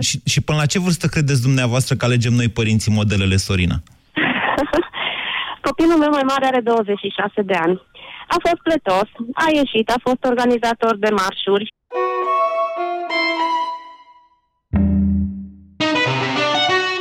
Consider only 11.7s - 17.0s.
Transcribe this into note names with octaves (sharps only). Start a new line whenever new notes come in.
F#4 B4
E5 C#6
F4
E4 C6
B5
E2 G2 G3 D4
D#4
B4
C3
C3
D4
F#5
F#4